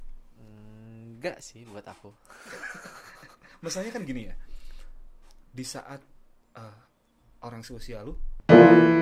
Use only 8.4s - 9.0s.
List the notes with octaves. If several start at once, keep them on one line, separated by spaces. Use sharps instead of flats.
E3 F3 A#3 F4 A4 D5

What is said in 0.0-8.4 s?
Enggak sih buat aku. Masalahnya kan gini ya. Di saat eh, orang seusia lu